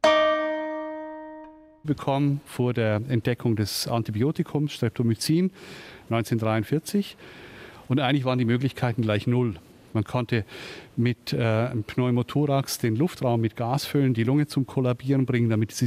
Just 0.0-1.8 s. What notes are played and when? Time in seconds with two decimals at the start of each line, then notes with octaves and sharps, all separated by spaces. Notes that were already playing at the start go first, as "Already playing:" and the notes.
0.04 D#4 D6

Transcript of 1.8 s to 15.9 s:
bekommen, vor der Entdeckung des Antibiotikums Streptomycin 1943. Und eigentlich waren die Möglichkeiten gleich null. Man konnte mit äh, Pneumothorax den Luftraum mit Gas füllen, die Lunge zum Kollabieren bringen, damit sie